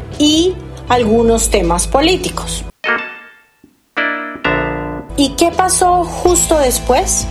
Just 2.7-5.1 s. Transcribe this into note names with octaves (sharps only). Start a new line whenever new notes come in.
A#3 F#4 A4 D#5
A5
A#3 D4 E4 D5 D#5
A#1 D3 B3 D4 E5 A#5